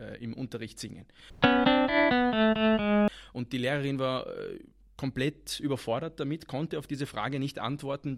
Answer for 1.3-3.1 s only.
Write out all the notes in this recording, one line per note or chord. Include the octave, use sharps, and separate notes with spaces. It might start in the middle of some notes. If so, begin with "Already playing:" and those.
B3 C#4
C4 D4
D4 E4
B3
A3
A3
G#3